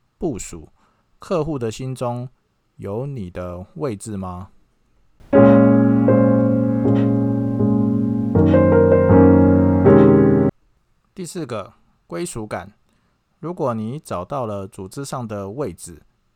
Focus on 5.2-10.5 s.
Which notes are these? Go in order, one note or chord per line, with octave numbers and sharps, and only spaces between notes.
A#2 G#3 C#4 C#5
A#2 G#3 C#4 C5
A#2 G#3 C#4
A#2 G#3 C#4
F#2 D#3 A#3 C#4 A#4
C5
A#4
C5
F#2 D#3 A#3 C#4
C3 D#3 G#3 C#4 C#5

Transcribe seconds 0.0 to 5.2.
部属、客户的心中有你的位置吗？